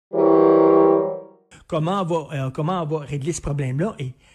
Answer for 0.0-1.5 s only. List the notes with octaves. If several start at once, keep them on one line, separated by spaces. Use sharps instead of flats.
E3 F#3 G3 A#4 C5 C#5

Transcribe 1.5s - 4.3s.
comment on va, euh, comment on va régler ce problème-là? Et,